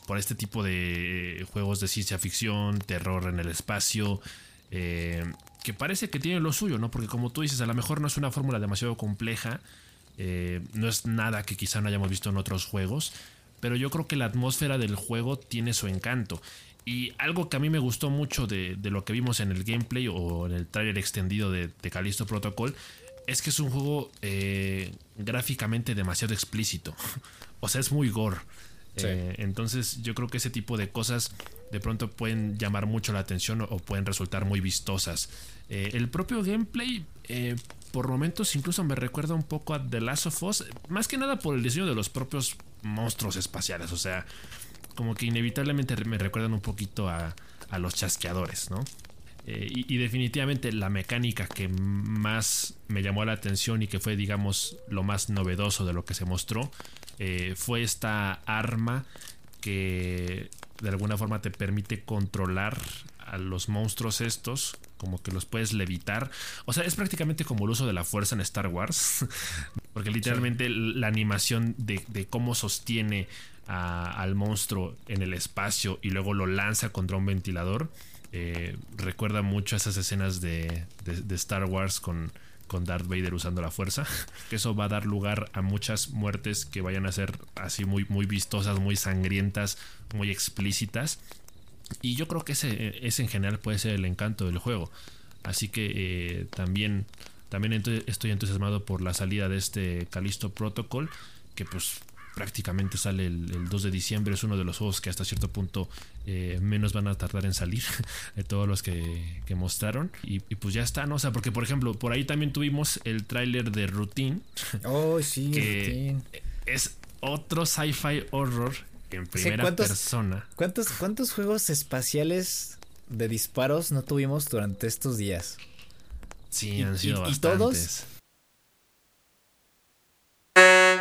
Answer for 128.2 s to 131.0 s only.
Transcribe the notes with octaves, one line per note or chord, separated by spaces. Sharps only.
F#3